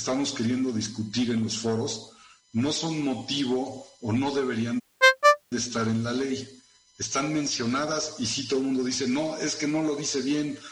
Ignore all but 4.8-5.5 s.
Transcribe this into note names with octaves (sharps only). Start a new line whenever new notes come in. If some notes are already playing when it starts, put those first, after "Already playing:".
C5
D5